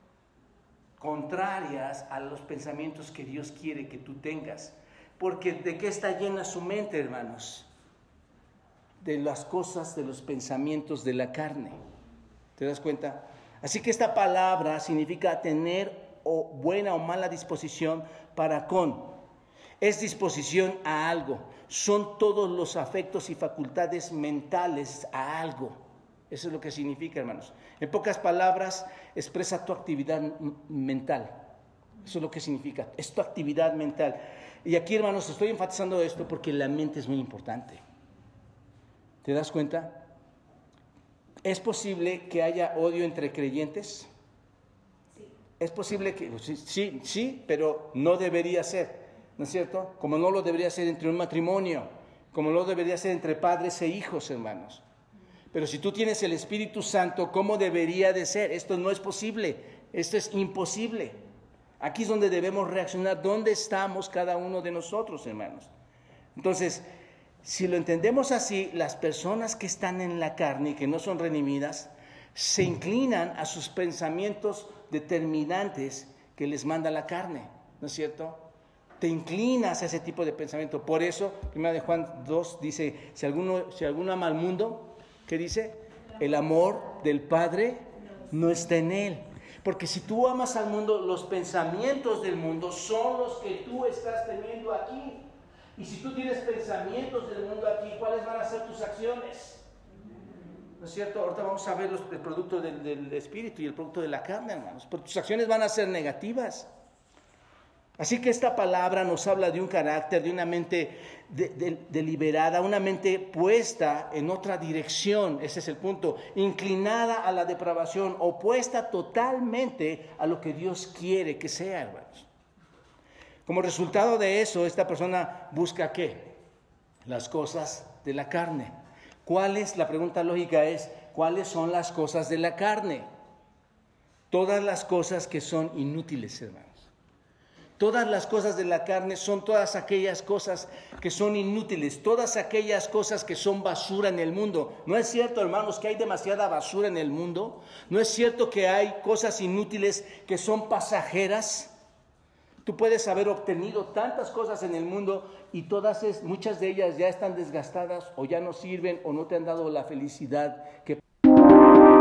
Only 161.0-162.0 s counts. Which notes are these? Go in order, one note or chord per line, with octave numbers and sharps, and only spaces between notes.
C4 D#4
D4 F4
D#4 G4
D#4 G4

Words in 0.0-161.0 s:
contrarias a los pensamientos que Dios quiere que tú tengas. Porque ¿de qué está llena su mente, hermanos? De las cosas, de los pensamientos de la carne. ¿Te das cuenta? Así que esta palabra significa tener o buena o mala disposición para con. Es disposición a algo. Son todos los afectos y facultades mentales a algo. Eso es lo que significa, hermanos. En pocas palabras, expresa tu actividad mental. Eso es lo que significa. Es tu actividad mental. Y aquí, hermanos, estoy enfatizando esto porque la mente es muy importante. ¿Te das cuenta? ¿Es posible que haya odio entre creyentes? Sí. Es posible que, sí, sí, pero no debería ser, ¿no es cierto? Como no lo debería ser entre un matrimonio, como no lo debería ser entre padres e hijos, hermanos. Pero si tú tienes el Espíritu Santo, ¿cómo debería de ser? Esto no es posible, esto es imposible. Aquí es donde debemos reaccionar, ¿dónde estamos cada uno de nosotros, hermanos? Entonces, si lo entendemos así, las personas que están en la carne y que no son redimidas, se inclinan a sus pensamientos determinantes que les manda la carne, ¿no es cierto? Te inclinas a ese tipo de pensamiento. Por eso, primera de Juan 2 dice, si alguno, si alguno ama al mundo, ¿Qué dice? El amor del Padre no está en él. Porque si tú amas al mundo, los pensamientos del mundo son los que tú estás teniendo aquí. Y si tú tienes pensamientos del mundo aquí, ¿cuáles van a ser tus acciones? ¿No es cierto? Ahorita vamos a ver los, el producto del, del espíritu y el producto de la carne, hermanos. Pero tus acciones van a ser negativas. Así que esta palabra nos habla de un carácter, de una mente deliberada, una mente puesta en otra dirección, ese es el punto, inclinada a la depravación, opuesta totalmente a lo que Dios quiere que sea, hermanos. Como resultado de eso, esta persona busca qué? Las cosas de la carne. ¿Cuáles? La pregunta lógica es, ¿cuáles son las cosas de la carne? Todas las cosas que son inútiles, hermanos. Todas las cosas de la carne son todas aquellas cosas que son inútiles, todas aquellas cosas que son basura en el mundo. ¿No es cierto, hermanos, que hay demasiada basura en el mundo? ¿No es cierto que hay cosas inútiles que son pasajeras? Tú puedes haber obtenido tantas cosas en el mundo y todas es, muchas de ellas ya están desgastadas o ya no sirven o no te han dado la felicidad que,